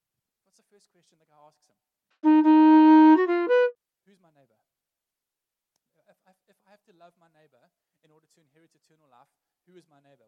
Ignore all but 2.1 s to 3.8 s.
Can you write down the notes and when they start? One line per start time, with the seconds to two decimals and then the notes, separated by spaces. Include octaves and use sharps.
2.23 D#4
2.43 D#4
3.16 F#4
3.27 F4
3.48 B4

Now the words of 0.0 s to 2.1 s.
What's the first question the guy asks him?